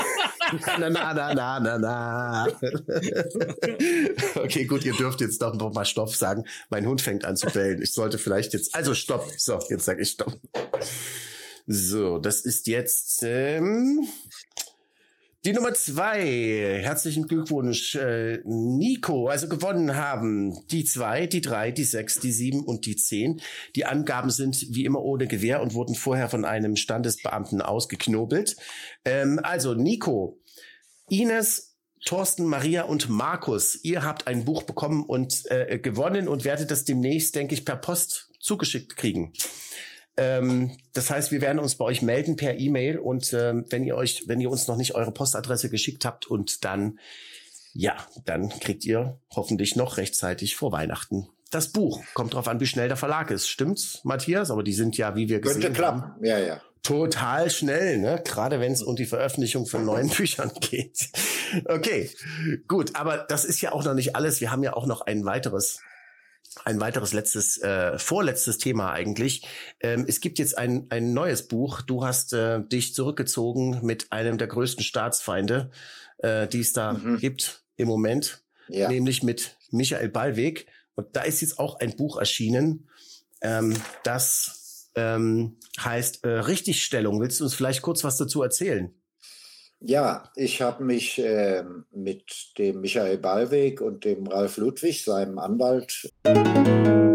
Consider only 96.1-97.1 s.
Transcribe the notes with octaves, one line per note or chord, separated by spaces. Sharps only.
A2 D#5
G#4
F#3 F#4
C#4
A2 B3
G#3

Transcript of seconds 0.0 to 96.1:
na na na na na na Okay, gut, ihr dürft jetzt doch noch mal Stopp sagen. Mein Hund fängt an zu bellen. Ich sollte vielleicht jetzt. Also Stopp. So, jetzt sage ich Stopp. So, das ist jetzt ähm, die Nummer zwei. Herzlichen Glückwunsch, äh, Nico. Also gewonnen haben die zwei, die drei, die sechs, die sieben und die zehn. Die Angaben sind wie immer ohne Gewehr und wurden vorher von einem Standesbeamten ausgeknobelt. Ähm, also Nico, Ines, Thorsten, Maria und Markus, ihr habt ein Buch bekommen und äh, gewonnen und werdet das demnächst, denke ich, per Post zugeschickt kriegen. Ähm, das heißt, wir werden uns bei euch melden per E-Mail und ähm, wenn ihr euch, wenn ihr uns noch nicht eure Postadresse geschickt habt und dann, ja, dann kriegt ihr hoffentlich noch rechtzeitig vor Weihnachten das Buch. Kommt drauf an, wie schnell der Verlag ist. Stimmt's, Matthias? Aber die sind ja, wie wir gesehen Könnte klappen. haben, ja, ja. total schnell, ne? Gerade wenn es um die Veröffentlichung von neuen Büchern geht. Okay, gut. Aber das ist ja auch noch nicht alles. Wir haben ja auch noch ein weiteres ein weiteres letztes, äh, vorletztes Thema eigentlich. Ähm, es gibt jetzt ein, ein neues Buch. Du hast äh, dich zurückgezogen mit einem der größten Staatsfeinde, äh, die es da mhm. gibt im Moment, ja. nämlich mit Michael Ballweg. Und da ist jetzt auch ein Buch erschienen, ähm, das ähm, heißt äh, Richtigstellung. Willst du uns vielleicht kurz was dazu erzählen? Ja, ich habe mich äh, mit dem Michael Ballweg und dem Ralf Ludwig, seinem Anwalt,